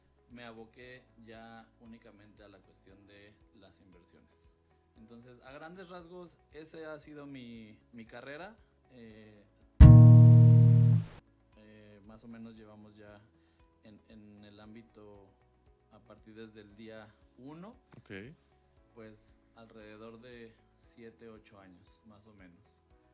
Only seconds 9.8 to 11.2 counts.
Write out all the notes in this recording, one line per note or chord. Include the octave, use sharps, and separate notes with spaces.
A#2 D#3